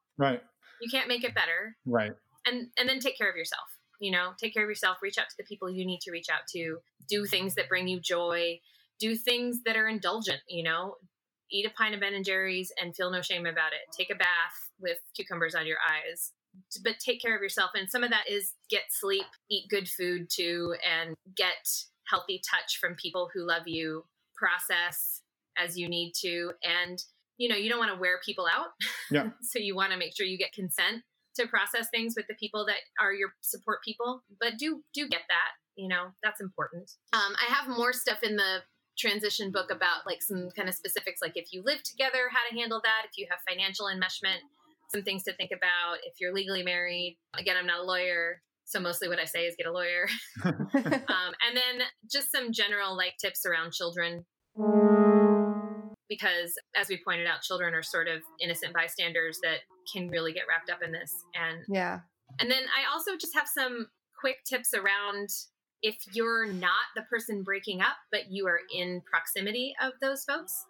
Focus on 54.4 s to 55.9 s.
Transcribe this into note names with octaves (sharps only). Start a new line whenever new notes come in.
G#3 A3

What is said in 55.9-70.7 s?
because as we pointed out children are sort of innocent bystanders that can really get wrapped up in this and yeah and then i also just have some quick tips around if you're not the person breaking up but you are in proximity of those folks